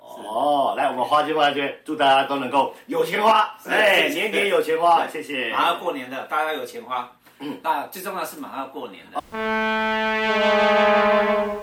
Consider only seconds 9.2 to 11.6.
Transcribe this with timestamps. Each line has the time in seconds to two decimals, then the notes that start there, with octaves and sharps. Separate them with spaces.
9.35 A3
10.28 G#3